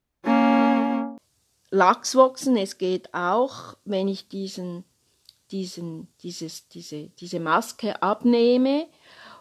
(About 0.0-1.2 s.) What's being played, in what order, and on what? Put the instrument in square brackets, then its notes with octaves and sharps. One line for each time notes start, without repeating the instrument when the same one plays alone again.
[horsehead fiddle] A#3 C#4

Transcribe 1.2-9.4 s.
Lachswachsen. Es geht auch, wenn ich diesen, diesen, dieses, diese, diese Maske abnehme